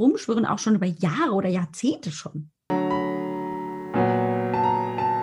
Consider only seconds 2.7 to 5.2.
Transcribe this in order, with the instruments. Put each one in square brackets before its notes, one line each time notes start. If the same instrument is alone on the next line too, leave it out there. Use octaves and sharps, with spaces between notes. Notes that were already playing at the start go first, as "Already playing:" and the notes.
Already playing: [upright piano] D3 F#3 A3 A#5
B5
A#2 F#3 B3
A5
A#5
A5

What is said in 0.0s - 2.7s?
rumschwirren, auch schon über Jahre oder Jahrzehnte schon.